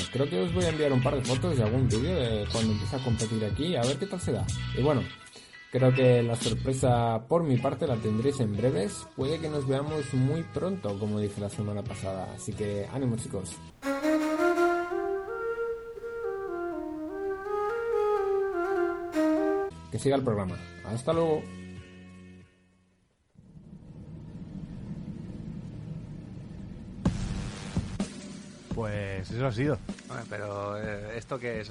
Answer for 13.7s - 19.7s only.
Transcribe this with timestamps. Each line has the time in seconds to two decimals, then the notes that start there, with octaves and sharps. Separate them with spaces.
13.84 C#4
14.02 D#4
14.20 D#4
14.38 F4
14.56 F4
14.92 G4
15.28 A#4
15.96 G#4
16.01 A#4
16.24 G4
16.48 F4
16.73 D#4
17.09 G4
17.45 G#4
17.70 A#4
17.93 G#4
18.17 G4
18.53 F4
18.65 G4
18.76 F4
19.14 D#4
19.37 G4